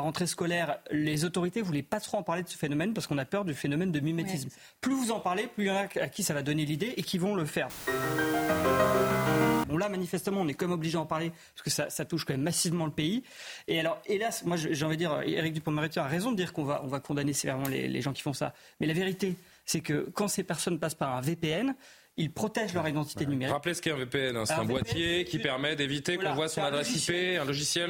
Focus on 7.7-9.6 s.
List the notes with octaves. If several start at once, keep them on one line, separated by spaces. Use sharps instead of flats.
C3 A#6
D#3 A#6
D#3 G6
D#3 F5
F2 D#5
C3 C5
C2 D#5
C3
C2
D#3
A#3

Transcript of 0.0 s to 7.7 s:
rentrée scolaire, les autorités voulaient pas trop en parler de ce phénomène parce qu'on a peur du phénomène de mimétisme. Plus vous en parlez, plus il y en a à qui ça va donner l'idée et qui vont le faire.